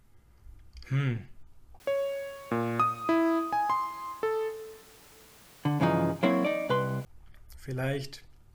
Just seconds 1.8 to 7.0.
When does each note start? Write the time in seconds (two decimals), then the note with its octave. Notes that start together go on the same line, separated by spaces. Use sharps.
1.87 C#5
2.51 A#2
2.80 D#6
3.09 E4
3.53 G#5
3.70 C6
4.23 A4
5.65 D3
5.80 G2 C#3 E3 F3 D#4
6.23 F#3 A#3 C4 E4 F#4 C#5
6.45 D#4 D5
6.69 C2 B4 C6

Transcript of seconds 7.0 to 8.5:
vielleicht